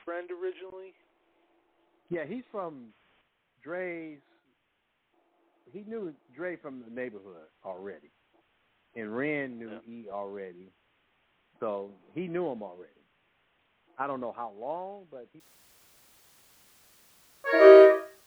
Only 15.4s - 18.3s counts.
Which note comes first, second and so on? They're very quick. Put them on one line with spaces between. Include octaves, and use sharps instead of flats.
C#5 A#4 E4 D#5 G4